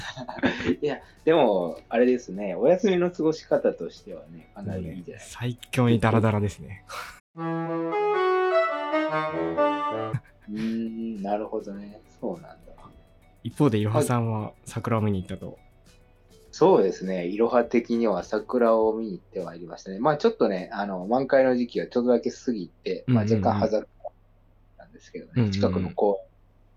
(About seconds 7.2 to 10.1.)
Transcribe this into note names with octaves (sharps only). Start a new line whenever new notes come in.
E3
E3
G#4
F#4
E5
D4
D#4
D#3
E2
D4
A2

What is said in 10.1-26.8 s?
うーん、なるほどね。そうなんだ。一方で、いろはさんは桜を見に行ったと。そうですね、いろは的には桜を見に行ってまいりましたね。まあちょっとね、あの、満開の時期がちょっとだけ過ぎて、まあ若干ハザードなんですけどね、うんうんうん近くの公園、